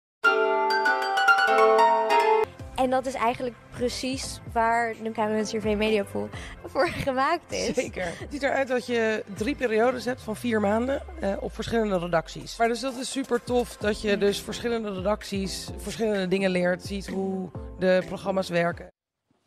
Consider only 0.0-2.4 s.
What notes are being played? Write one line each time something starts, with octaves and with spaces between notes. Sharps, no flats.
A3 D4 G4 F6
G6
C4 D#4 G4 F#6
G6
F#6
F6
F#6
A3 C4
C#6
A#5
A3 C4 F4 G#4 A#5
A5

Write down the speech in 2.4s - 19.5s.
En dat is eigenlijk precies waar de KMNCRV Mediapool voor gemaakt is. Zeker. Het ziet eruit dat je drie periodes hebt van vier maanden eh, op verschillende redacties. Maar dus dat is super tof dat je dus verschillende redacties, verschillende dingen leert, ziet hoe de programma's werken.